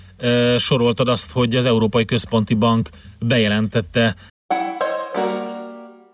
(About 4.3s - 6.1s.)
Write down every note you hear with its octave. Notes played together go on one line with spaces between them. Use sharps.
E4 F#5 G5
C5 C#5 D#5
G3 A#3 F#4 A#4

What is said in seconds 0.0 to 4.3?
ö, soroltad azt, hogy az Európai Központi Bank bejelentette